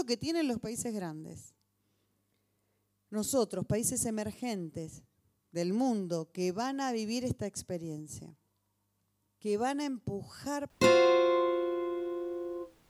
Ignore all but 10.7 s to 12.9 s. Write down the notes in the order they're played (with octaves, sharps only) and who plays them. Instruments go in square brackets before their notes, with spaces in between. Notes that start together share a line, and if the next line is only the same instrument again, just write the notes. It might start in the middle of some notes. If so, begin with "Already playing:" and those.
[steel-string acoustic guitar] F4 F#4 C5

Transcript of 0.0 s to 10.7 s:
que tienen los países grandes. Nosotros, países emergentes del mundo, que van a vivir esta experiencia, que van a empujar